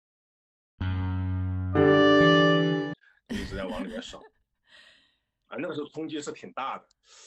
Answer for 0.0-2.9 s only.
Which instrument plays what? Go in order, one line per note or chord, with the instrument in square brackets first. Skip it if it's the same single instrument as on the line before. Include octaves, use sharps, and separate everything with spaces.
[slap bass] F#2
[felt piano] D3 G3 [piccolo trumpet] D5
[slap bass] E3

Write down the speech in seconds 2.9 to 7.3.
一直在往里面少，啊，那个时候冲击是挺大的，